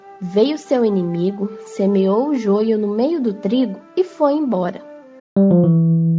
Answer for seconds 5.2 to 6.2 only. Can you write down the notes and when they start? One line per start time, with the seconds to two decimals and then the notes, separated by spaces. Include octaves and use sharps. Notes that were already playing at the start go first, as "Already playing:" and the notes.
5.37 G3
5.51 F3
5.64 E3